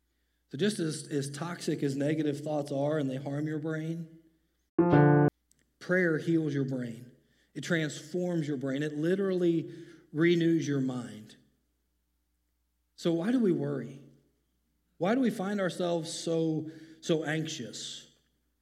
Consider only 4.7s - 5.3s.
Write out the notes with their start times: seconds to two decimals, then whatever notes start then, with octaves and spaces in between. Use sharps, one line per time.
4.79 F3
4.92 D3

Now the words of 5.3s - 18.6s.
prayer heals your brain. It transforms your brain. It literally renews your mind. So why do we worry? Why do we find ourselves so so anxious?